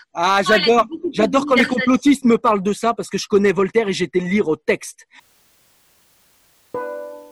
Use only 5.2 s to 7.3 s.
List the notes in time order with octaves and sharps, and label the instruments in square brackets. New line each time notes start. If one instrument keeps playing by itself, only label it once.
[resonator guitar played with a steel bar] D4 [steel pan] B4